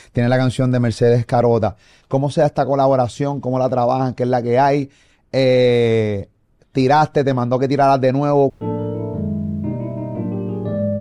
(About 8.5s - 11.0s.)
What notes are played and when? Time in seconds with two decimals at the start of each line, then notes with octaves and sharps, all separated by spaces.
8.61 A2 F3 A#3 D4 A4
8.79 A#4
8.94 E4
9.12 F#2 D#3 G#3
9.63 B2 G3 A#3 D#4
9.80 E4
9.97 D#4
10.15 A2 F#3 A#3 D4 F4
10.32 G4
10.49 G#4
10.65 G#2 E3 G#3 D5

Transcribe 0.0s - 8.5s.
Tienes la canción de Mercedes Carota. ¿Cómo se da esta colaboración? ¿Cómo la trabajan? ¿Qué es la que hay? Eh, tiraste, te mandó que tiraras de nuevo.